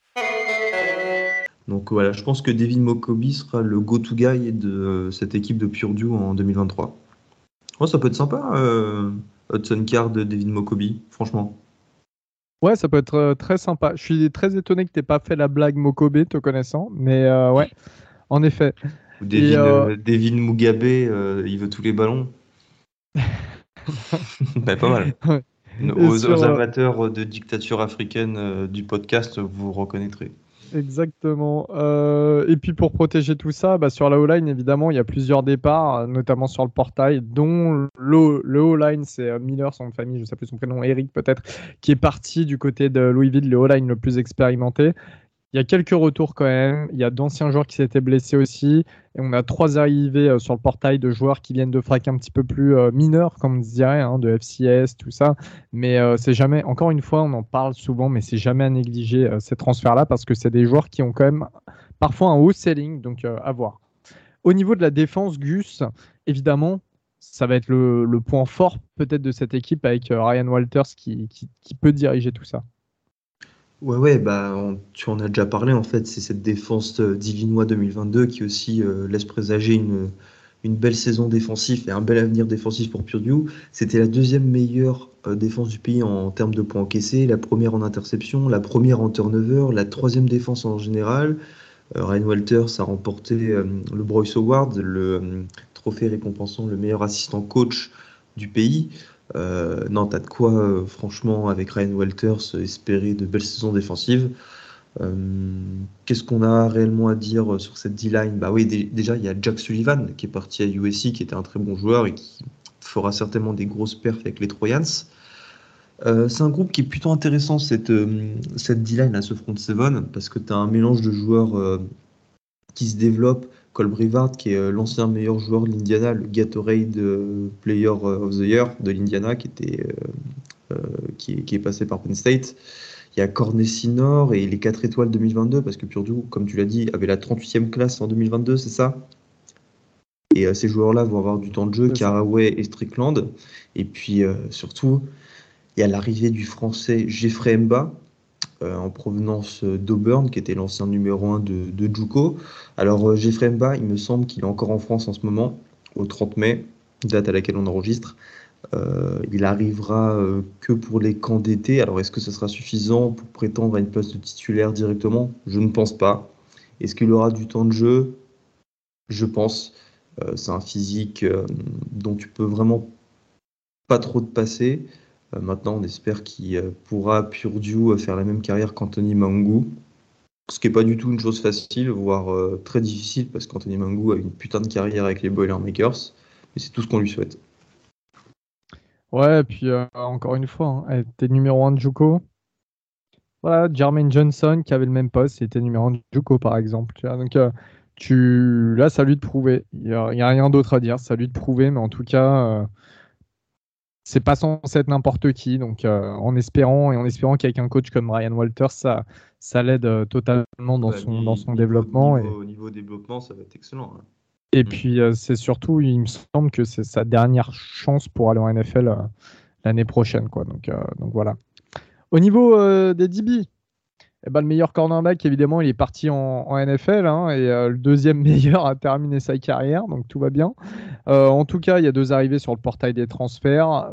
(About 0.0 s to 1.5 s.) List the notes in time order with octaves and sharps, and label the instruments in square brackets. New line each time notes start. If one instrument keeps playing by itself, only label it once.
[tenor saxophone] B3
[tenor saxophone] A3 [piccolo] C7
[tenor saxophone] A3
[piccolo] B6
[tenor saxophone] F#3
E3
F#3
[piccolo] B6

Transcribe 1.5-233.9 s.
Donc voilà, je pense que Devin Mokobi sera le go-to guy de cette équipe de Purdue en 2023. Oh, ça peut être sympa, Hudson Card de Devin Mokobi, franchement. Ouais, ça peut être très sympa. Je suis très étonné que tu pas fait la blague Mokobe, te connaissant, mais ouais, en effet. Ou Devin, euh, euh, Mugabe, euh, il veut tous les ballons. bah, pas mal. Aux, amateurs de dictature africaine du podcast, vous reconnaîtrez. Exactement. et puis pour protéger tout ça, bah, sur la O-line, évidemment, il y a plusieurs départs, notamment sur le portail, dont le, O-line, c'est Miller, son famille, je ne sais plus son prénom, Eric peut-être, qui est parti du côté de Louisville, le O-line le plus expérimenté. Il y a quelques retours quand même. Il y a d'anciens joueurs qui s'étaient blessés aussi. Et on a trois arrivées euh, sur le portail de joueurs qui viennent de fracs un petit peu plus euh, mineurs, comme on dirait, hein, de FCS, tout ça. Mais euh, c'est jamais, encore une fois, on en parle souvent, mais c'est jamais à négliger ces transferts-là parce que c'est des joueurs qui ont quand même parfois un haut selling, donc à voir. Au niveau de la défense, Gus, évidemment, ça va être le, point fort peut-être de cette équipe avec Ryan Walters qui peut diriger tout ça. Ouais, ouais, bah, tu en as déjà parlé en fait. C'est cette défense euh, d'Illinois 2022 qui aussi euh, laisse présager une, une belle saison défensive et un bel avenir défensif pour Purdue. C'était la deuxième meilleure euh, défense du pays en, termes de points encaissés, la première en interception, la première en turnover, la troisième défense en général. Ryan Walters a remporté le Bryce Award, le trophée récompensant le meilleur assistant coach du pays. Euh, non, t'as de quoi, euh, franchement, avec Ryan Walters, espérer de belles saisons défensives. Euh, qu'est-ce qu'on a réellement à dire sur cette D-line? Bah oui, déjà, il y a Jack Sullivan qui est parti à USC, qui était un très bon joueur et qui fera certainement des grosses perfs avec les Troyans. c'est un groupe qui est plutôt intéressant, cette, cette D-line, à ce front seven, parce que tu as un mélange de joueurs qui se développent Cole Brivard, qui est euh, l'ancien meilleur joueur de l'Indiana, le Gatorade euh, Player of the Year de l'Indiana, qui, était, euh, qui, est passé par Penn State. Il y a Cornet Sinor et les 4 étoiles 2022, parce que Purdue, comme tu l'as dit, avait la 38e classe en 2022, c'est ça? Et ces joueurs-là vont avoir du temps de jeu, Caraway et Strickland. Et puis surtout, il y a l'arrivée du français Jeffrey Mba, euh, en provenance d'Auburn, qui était l'ancien numéro 1 de, de Juco. Alors, euh, Jeffrey Mba, il me semble qu'il est encore en France en ce moment, au 30 mai, date à laquelle on enregistre. Euh, il arrivera que pour les camps d'été. Alors, est-ce que ce sera suffisant pour prétendre à une place de titulaire directement? Je ne pense pas. Est-ce qu'il aura du temps de jeu? Je pense. c'est un physique dont tu peux vraiment pas trop te passer. Euh, maintenant, on espère qu'il euh, pourra Purdue euh, faire la même carrière qu'Anthony Mangou. Ce qui n'est pas du tout une chose facile, voire très difficile, parce qu'Anthony Mangou a une putain de carrière avec les Boilermakers. Mais c'est tout ce qu'on lui souhaite. Ouais, et puis encore une fois, hein, était numéro 1 de Juco. Voilà, Jermaine Johnson qui avait le même poste, était numéro 1 de Juco par exemple. Donc tu... là, ça lui de prouver. Il n'y a, a, rien d'autre à dire, ça lui de prouver, mais en tout cas, c'est pas censé être n'importe qui. Donc, euh, en espérant et en espérant qu'avec un coach comme Ryan Walters, ça, ça l'aide euh, totalement dans son, dans son développement. Au niveau, développement, ça va être excellent. Hein. Et mm. puis, euh, c'est surtout, il me semble que c'est sa dernière chance pour aller en NFL l'année prochaine. Quoi. Donc, donc, voilà. Au niveau des DB, eh ben, le meilleur cornerback, évidemment, il est parti en, NFL hein, et le deuxième meilleur a terminé sa carrière, donc tout va bien. en tout cas, il y a deux arrivées sur le portail des transferts,